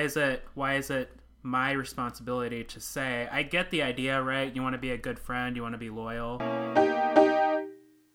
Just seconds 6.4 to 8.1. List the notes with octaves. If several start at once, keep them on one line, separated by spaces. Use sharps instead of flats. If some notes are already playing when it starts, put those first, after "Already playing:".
Already playing: B2 A#3 C#4 E4
D#4 G4
D#4 G4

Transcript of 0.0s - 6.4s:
is it why is it my responsibility to say, I get the idea, right? You want to be a good friend, you want to be loyal.